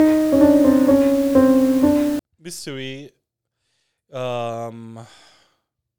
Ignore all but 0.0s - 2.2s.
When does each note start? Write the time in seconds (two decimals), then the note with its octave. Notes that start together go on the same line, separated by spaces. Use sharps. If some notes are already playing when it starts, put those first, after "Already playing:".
Already playing: D#4
0.32 C#4
0.41 D4
0.64 C4
0.88 C#4
1.35 C4
1.83 D4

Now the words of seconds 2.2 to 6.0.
Mystery ähm,